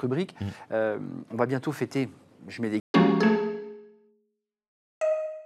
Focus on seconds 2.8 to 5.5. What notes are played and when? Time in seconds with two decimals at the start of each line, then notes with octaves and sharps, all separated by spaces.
2.94 F3 G#3 A#3 C#4 F#4 G4
3.20 A3 G#4
5.01 D#5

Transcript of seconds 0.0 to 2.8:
rubrique. Mmh. Euh, on va bientôt fêter je mets des